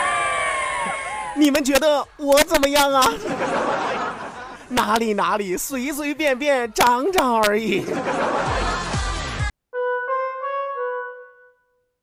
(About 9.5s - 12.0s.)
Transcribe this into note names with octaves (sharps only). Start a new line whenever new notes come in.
B4
C5
C#5
B4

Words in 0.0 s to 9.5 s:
你们觉得我怎么样啊？哪里哪里，随随便便长长而已。